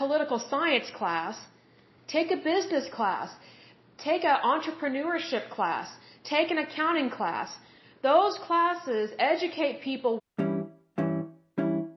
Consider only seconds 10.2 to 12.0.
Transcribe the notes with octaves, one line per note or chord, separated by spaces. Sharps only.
G2 E3 G3 C#4 E4
G2 E3 G3 C#4 E4
G2 E3 G3 C#4 E4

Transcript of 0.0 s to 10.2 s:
political science class. Take a business class. Take an entrepreneurship class. Take an accounting class. Those classes educate people